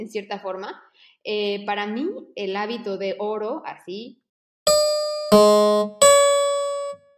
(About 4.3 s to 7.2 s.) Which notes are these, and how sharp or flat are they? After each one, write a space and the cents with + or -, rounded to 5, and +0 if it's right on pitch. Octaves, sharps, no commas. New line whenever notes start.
D5 +45
G#3 +15
C#5 +35